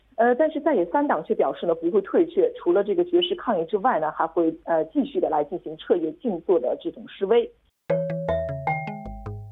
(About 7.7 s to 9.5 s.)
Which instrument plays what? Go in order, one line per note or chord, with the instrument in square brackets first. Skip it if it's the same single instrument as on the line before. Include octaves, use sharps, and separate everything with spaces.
[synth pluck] E3 [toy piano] C#5
[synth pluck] E3
[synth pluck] E2 [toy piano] E5
[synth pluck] C#3
[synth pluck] D#3 [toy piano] G5
[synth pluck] G#3
G#1
G#2